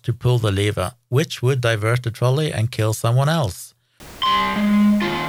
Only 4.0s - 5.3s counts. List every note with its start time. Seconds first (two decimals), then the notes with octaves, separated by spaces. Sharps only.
4.23 G3 C6
4.56 G#3
5.02 D#2 F4